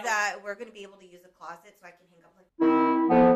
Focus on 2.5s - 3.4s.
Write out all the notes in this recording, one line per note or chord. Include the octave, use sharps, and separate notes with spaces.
D#3 C4 E4
F2 F3 B3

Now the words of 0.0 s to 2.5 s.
that we're gonna be able to use a closet, so I can hang up like